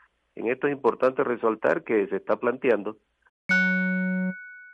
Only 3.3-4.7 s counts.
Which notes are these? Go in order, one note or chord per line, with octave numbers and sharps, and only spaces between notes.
F#3 F#6 C#7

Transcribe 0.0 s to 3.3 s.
En esto es importante resaltar que se está planteando